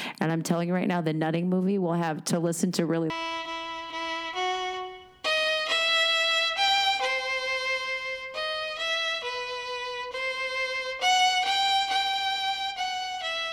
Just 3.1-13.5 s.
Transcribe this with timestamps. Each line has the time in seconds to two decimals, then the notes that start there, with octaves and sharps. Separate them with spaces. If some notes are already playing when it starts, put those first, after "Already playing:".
Already playing: E4
3.47 E4
3.91 E4
4.35 F#4
5.24 D#5
5.68 E5
6.57 G5
7.01 C5
8.34 D#5
8.79 E5
9.23 B4
10.12 C5
11.01 F#5
11.45 G5
11.90 G5
12.78 F#5
13.22 E5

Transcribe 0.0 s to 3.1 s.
And I'm telling you right now, the nutting movie will have to listen to really